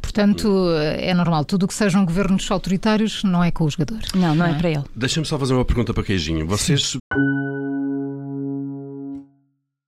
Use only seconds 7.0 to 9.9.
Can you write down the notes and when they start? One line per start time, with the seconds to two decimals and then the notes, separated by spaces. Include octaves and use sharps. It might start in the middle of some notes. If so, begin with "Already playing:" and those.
7.11 C#3 F#6